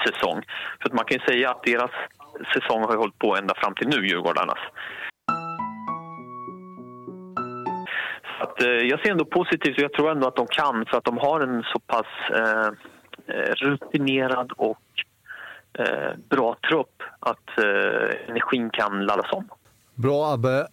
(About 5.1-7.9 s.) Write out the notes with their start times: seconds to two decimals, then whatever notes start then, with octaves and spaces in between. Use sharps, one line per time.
5.28 E3 E6
5.58 A2 B5
5.88 E3 C#6
6.17 B2
6.47 F#3
6.77 B2
7.07 F#3
7.37 B2 E6
7.66 F#3 A5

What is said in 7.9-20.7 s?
Så att, eh, jag ser ändå positivt och jag tror ändå att de kan för att de har en så pass eh, eh rutinerad och bra trupp att eh, energin kan laddas om. Bra Abbe.